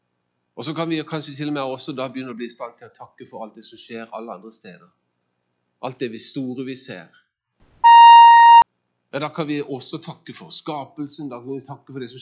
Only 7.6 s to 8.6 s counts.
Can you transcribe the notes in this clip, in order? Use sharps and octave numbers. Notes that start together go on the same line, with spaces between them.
A#5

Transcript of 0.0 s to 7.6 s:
og så kan vi kanskje til og med også da begynne å bli i stand til å takke for alt det som skjer alle andre steder. Alt det vi store vi ser.